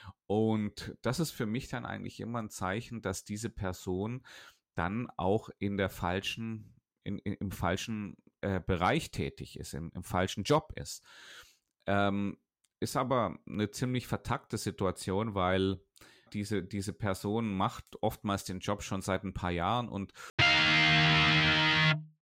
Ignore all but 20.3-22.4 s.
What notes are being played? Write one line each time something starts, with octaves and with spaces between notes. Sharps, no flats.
D#3 F5